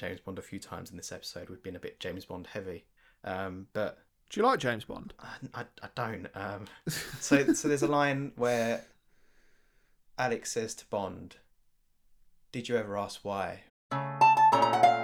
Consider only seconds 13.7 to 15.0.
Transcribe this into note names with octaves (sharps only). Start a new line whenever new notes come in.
C#3 A3
A5
A5
A#2 A3 C#4 A#5
A#5
F#5
F5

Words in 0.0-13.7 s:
James Bond a few times in this episode. We've been a bit James Bond heavy, um, but Do you like James Bond? I, I, I don't. Um, so so there's a line where Alec says to Bond, "Did you ever ask why?